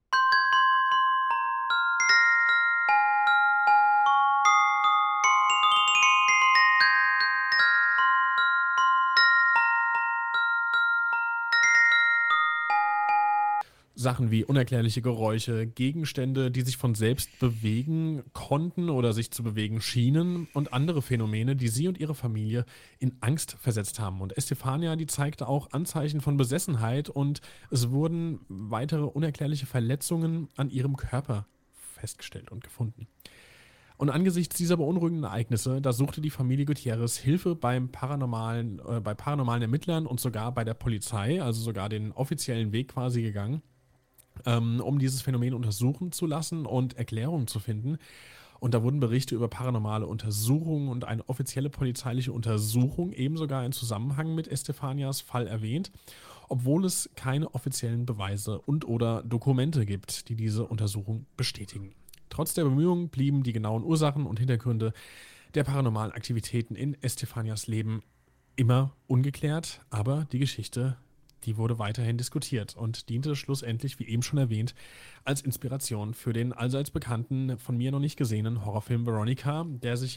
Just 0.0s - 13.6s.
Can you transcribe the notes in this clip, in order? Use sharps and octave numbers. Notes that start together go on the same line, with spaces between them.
C6 G6
G#6
C6
C6
A#5
F6
C7
F6 A#6
F6
G#5
F6
G#5
C#6
D#6 C7
D#6
C6 C#7
F7
D#6
G7
F7
F7
D#7
C6 C#7
C7
C6
A#6
G6 G#6
G6
A#6
F6 G#6
C6
F6
C6
F6 A#6
A#5
A#5
F6
F6
A#5
F6 A#6
C7
A#6
F6
D#6
G#5
G#5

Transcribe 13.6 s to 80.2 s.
Sachen wie unerklärliche Geräusche, Gegenstände, die sich von selbst bewegen konnten oder sich zu bewegen schienen und andere Phänomene, die sie und ihre Familie in Angst versetzt haben. Und Estefania, die zeigte auch Anzeichen von Besessenheit und es wurden weitere unerklärliche Verletzungen an ihrem Körper festgestellt und gefunden. Und angesichts dieser beunruhigenden Ereignisse, da suchte die Familie Gutierrez Hilfe beim paranormalen, äh, bei paranormalen Ermittlern und sogar bei der Polizei, also sogar den offiziellen Weg quasi gegangen, um dieses Phänomen untersuchen zu lassen und Erklärungen zu finden. Und da wurden Berichte über paranormale Untersuchungen und eine offizielle polizeiliche Untersuchung eben sogar in Zusammenhang mit Estefanias Fall erwähnt, obwohl es keine offiziellen Beweise und oder Dokumente gibt, die diese Untersuchung bestätigen. Trotz der Bemühungen blieben die genauen Ursachen und Hintergründe der paranormalen Aktivitäten in Estefanias Leben immer ungeklärt, aber die Geschichte, die wurde weiterhin diskutiert und diente schlussendlich, wie eben schon erwähnt, als Inspiration für den allseits bekannten, von mir noch nicht gesehenen Horrorfilm Veronica, der sich